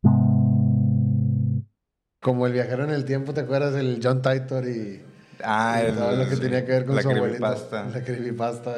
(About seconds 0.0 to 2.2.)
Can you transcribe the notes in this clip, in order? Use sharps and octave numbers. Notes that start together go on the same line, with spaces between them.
G#2 C3 G#3 B3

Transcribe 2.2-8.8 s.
como el viajero en el tiempo, ¿te acuerdas? El John Titor y, Ah, y el- todo lo que sí. tenía que ver con La su abuelito. creepypasta. La creepypasta.